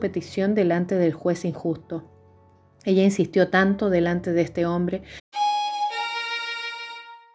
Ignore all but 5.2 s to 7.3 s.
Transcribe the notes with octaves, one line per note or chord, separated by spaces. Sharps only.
G#5
A#4